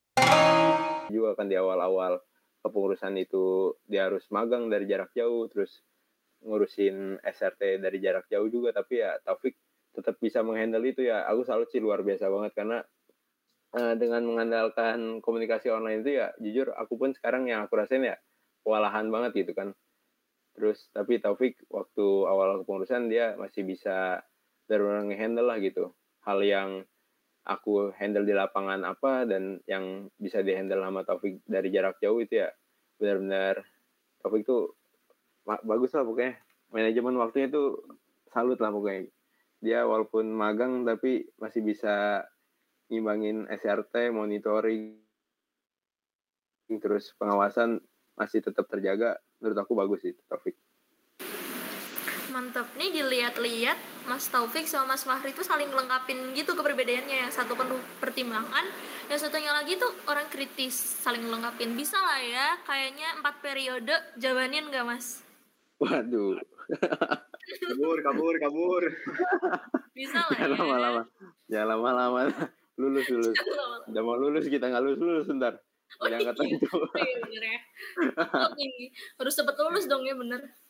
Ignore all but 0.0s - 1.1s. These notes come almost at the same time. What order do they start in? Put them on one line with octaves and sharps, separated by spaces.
C4 E3 C#4 D#4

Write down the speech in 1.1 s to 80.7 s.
juga kan di awal-awal kepengurusan itu dia harus magang dari jarak jauh terus ngurusin SRT dari jarak jauh juga tapi ya Taufik tetap bisa menghandle itu ya. Aku salut sih luar biasa banget karena eh, dengan mengandalkan komunikasi online itu ya jujur aku pun sekarang yang aku rasain ya kewalahan banget gitu kan. Terus tapi Taufik waktu awal kepengurusan dia masih bisa benar-benar nge-handle lah gitu. Hal yang aku handle di lapangan apa dan yang bisa dihandle sama Taufik dari jarak jauh itu ya benar-benar Taufik tuh bagus lah pokoknya. Manajemen waktunya tuh salut lah pokoknya. Dia walaupun magang tapi masih bisa ngimbangin SRT monitoring terus pengawasan masih tetap terjaga. Menurut aku bagus sih Taufik. Mantap. Nih dilihat-lihat Mas Taufik sama Mas Fahri itu saling lengkapin gitu keperbedaannya yang satu penuh pertimbangan yang satunya lagi tuh orang kritis saling lengkapin bisa lah ya kayaknya empat periode jawanin gak Mas waduh kabur kabur kabur bisa lah jangan ya lama-lama jangan lama-lama lulus lulus udah mau lulus kita nggak lulus lulus bentar Oh, di angkatan iya. itu. Bener ya. Harus cepet lulus dong ya bener.